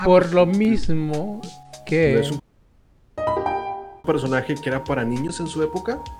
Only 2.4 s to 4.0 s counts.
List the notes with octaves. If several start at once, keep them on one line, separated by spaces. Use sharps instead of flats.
D#5
B5
G4
G5